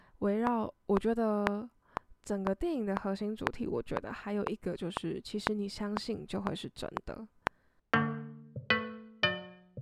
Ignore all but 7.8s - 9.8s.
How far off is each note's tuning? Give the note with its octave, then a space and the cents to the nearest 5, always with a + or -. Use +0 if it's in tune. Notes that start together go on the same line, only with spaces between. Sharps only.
D3 +0 A3 +40 A4 +30
A3 +0 B4 +0
F#3 -35 D5 +35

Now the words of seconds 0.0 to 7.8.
围绕，我觉得。整个电影的核心主题，我觉得还有一个就是，其实你相信就会是真的。